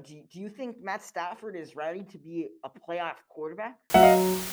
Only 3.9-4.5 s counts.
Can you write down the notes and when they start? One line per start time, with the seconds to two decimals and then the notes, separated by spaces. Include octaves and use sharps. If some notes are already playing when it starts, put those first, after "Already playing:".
3.94 F#3 E5 F#5
4.03 D#5 F5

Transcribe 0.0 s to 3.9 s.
Do you, do you think Matt Stafford is ready to be a playoff quarterback?